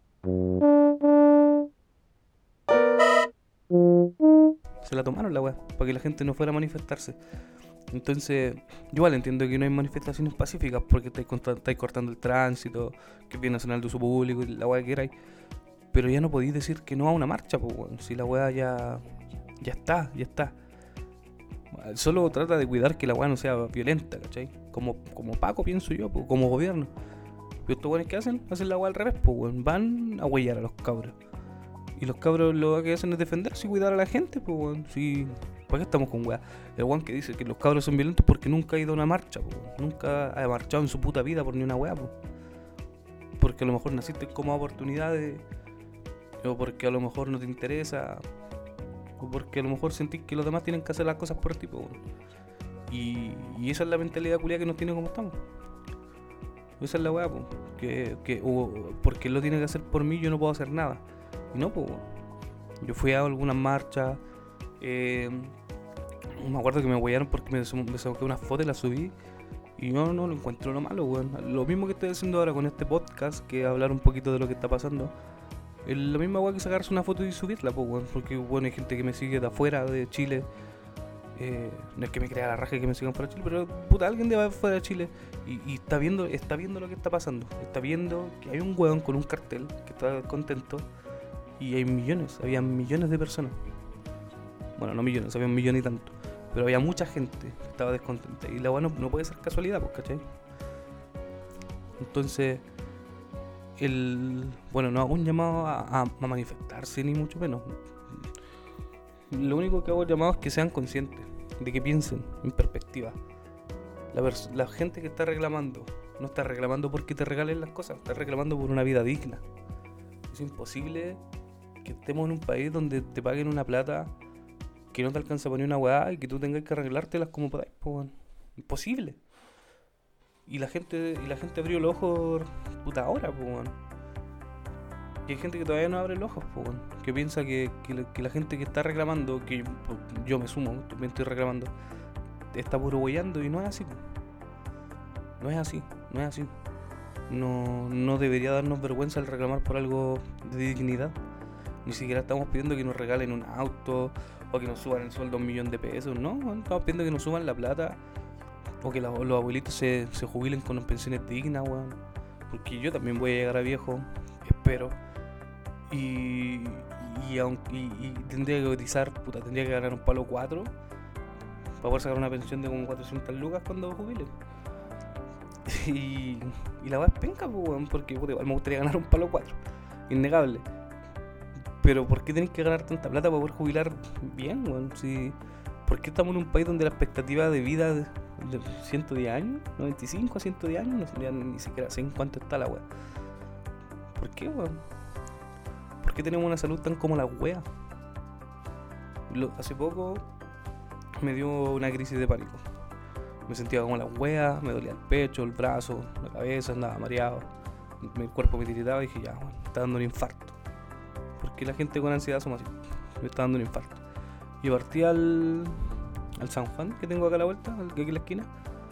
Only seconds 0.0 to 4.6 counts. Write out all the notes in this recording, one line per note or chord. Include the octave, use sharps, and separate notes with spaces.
F#2
D4
D4
B3 A#4 D5
D#5 E5 B5
F3
D#4